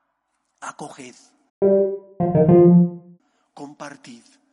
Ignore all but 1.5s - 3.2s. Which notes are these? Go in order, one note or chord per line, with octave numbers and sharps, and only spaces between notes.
G3
F3
D#3
F3